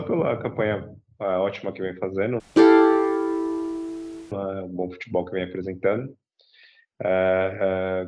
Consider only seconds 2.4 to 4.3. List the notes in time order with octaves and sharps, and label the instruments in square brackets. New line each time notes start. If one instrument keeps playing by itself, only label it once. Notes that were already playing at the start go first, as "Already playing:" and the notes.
[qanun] E4 G4 A4 F5